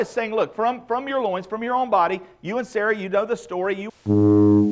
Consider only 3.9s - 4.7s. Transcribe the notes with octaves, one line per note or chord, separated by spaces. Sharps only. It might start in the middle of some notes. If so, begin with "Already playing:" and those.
G#2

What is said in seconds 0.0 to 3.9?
is saying, look, from, from your loins, from your own body, you and Sarah, you know the story, you